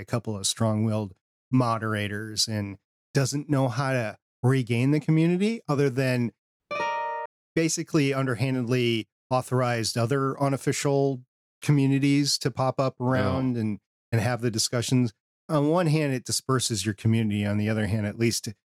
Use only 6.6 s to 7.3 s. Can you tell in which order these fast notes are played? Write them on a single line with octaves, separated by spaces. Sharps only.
D5 D#5 A#4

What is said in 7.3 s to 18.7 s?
basically underhandedly authorized other unofficial communities to pop up around oh. and and have the discussions. On one hand, it disperses your community. On the other hand, at least